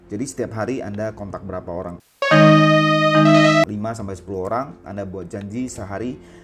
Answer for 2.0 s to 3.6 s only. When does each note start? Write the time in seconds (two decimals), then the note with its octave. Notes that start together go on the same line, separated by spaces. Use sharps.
2.22 C#5
2.31 D#3 G#3 D#4 D#5
3.15 D#3 G#3 D#4
3.25 E5
3.34 D#5
3.44 E5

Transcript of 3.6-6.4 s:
5 sampai 10 orang, Anda buat janji sehari